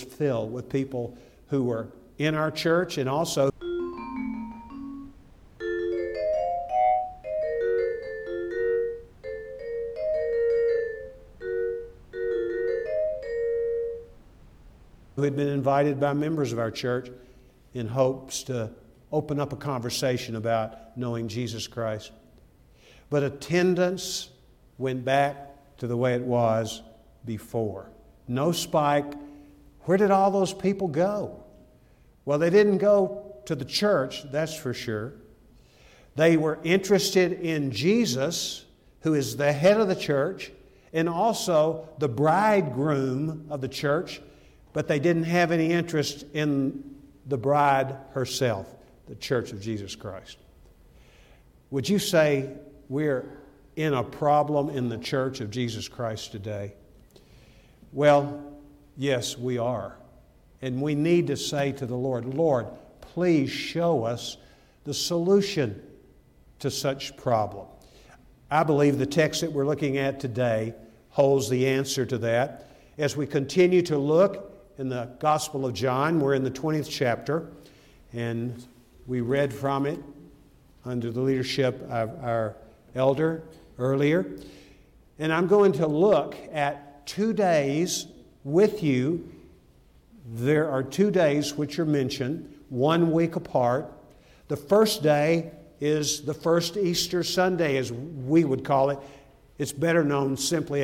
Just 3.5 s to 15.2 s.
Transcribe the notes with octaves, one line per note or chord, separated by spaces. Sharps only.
F4
C4
C4
A#3
A3
A#3
A#3
C#4
F4 A4
F4 A4
C#5
A4 C5
C5 D#5
C#5 F5
D#5 F#5
C5 D#5
A#4 C#5
F#4 A#4
A4 C5
A4 C5
F4 A4
F#4 A#4
A4 C5
A#4 C#5
C5 D#5
A#4 C#5
A#4 C#5
A#4 C#5
A4 C5
F#4 A#4
F#4 A#4
F4 A4
F#4 A#4
A4 C5
C5 D#5
A#4 C#5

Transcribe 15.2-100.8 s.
who had been invited by members of our church in hopes to open up a conversation about knowing Jesus Christ. But attendance went back to the way it was before. No spike. Where did all those people go? Well, they didn't go to the church, that's for sure. They were interested in Jesus, who is the head of the church, and also the bridegroom of the church, but they didn't have any interest in the bride herself, the church of Jesus Christ. Would you say we're in a problem in the church of Jesus Christ today? Well, yes, we are. And we need to say to the Lord, Lord, please show us the solution to such problem. I believe the text that we're looking at today holds the answer to that. as we continue to look in the Gospel of John. We're in the 20th chapter, and we read from it under the leadership of our elder earlier. And I'm going to look at two days with you. There are two days which are mentioned, one week apart. The first day is the first Easter Sunday, as we would call it. It's better known simply